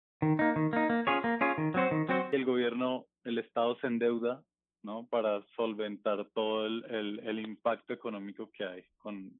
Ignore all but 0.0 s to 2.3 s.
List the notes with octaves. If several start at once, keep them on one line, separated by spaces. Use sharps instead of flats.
D#3
A#3 D#4
D#3
A#3 D#4
A#3
C#4 F4 G#4 C#5
A#3
C#4 F4 G#4 C#5
D#3
F#3 C4 F#4 C5
D#3
F#3 C4 F#4 C5